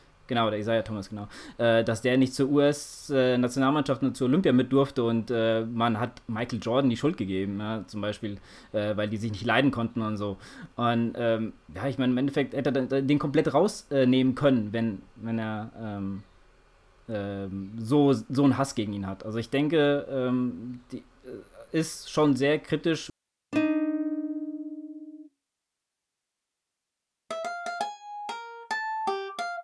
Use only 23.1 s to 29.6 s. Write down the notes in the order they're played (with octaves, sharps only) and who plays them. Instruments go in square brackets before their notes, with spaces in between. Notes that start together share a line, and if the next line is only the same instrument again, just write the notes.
[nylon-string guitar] D4 D#4
[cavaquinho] E5
F5
F5
G#5
A#4
A5
G4
F5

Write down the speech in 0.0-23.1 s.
Genau, der Isaiah Thomas, genau. Äh, dass der nicht zur US-Nationalmannschaft und zur Olympia mit durfte und äh, man hat Michael Jordan die Schuld gegeben, ja, zum Beispiel, äh, weil die sich nicht leiden konnten und so. Und ähm, ja, ich meine, im Endeffekt hätte er den komplett rausnehmen können, wenn, wenn er ähm, ähm, so, so einen Hass gegen ihn hat. Also ich denke, ähm, die, äh, ist schon sehr kritisch